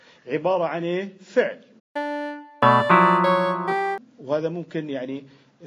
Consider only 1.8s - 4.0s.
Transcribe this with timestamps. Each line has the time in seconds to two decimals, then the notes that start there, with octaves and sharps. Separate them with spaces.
1.96 D4
2.63 B2 A3 D5
2.90 F3 F#3 E4
3.24 C#5
3.67 G4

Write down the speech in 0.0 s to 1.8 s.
عبارة عن إيه؟ فعل.